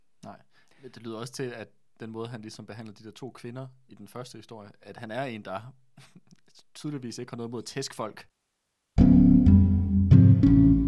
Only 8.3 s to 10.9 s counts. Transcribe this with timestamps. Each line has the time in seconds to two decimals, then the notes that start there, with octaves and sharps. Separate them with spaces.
8.98 D1 F#3 B3 C#4
9.46 F2 G3
10.11 G#2 C3 F3 C4
10.43 A1 C#4